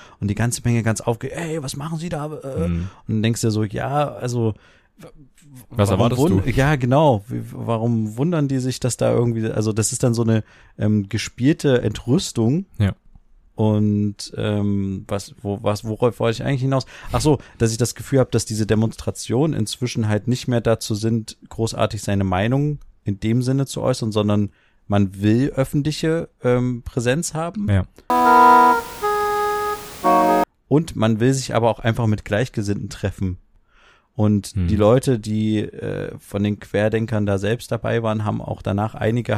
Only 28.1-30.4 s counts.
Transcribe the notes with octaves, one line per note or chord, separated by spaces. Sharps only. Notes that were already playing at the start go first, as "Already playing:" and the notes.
Already playing: B3 E4
A#4
G#4
F#3 A#3 D#4 F#4
G#4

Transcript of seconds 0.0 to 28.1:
Und die ganze Menge ganz aufge, ey, was machen Sie da? Äh, Mhm. Und dann denkst du dir so, ja, also Was erwartest du? Ja, genau. Warum wundern die sich, dass da irgendwie, also das ist dann so eine ähm, gespielte Entrüstung. Ja. Und ähm, was, wo, was, worauf wollte ich eigentlich hinaus? Ach so, dass ich das Gefühl habe, dass diese Demonstrationen inzwischen halt nicht mehr dazu sind, großartig seine Meinung in dem Sinne zu äußern, sondern man will öffentliche ähm, Präsenz haben Ja.